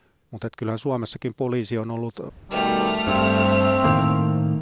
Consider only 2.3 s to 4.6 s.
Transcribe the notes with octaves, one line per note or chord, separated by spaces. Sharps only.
B2 D#3 G3 A3 F6
G2 C4
A2 D#3 A#3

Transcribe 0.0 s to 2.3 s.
Mutta kyllähän Suomessakin poliisi on ollut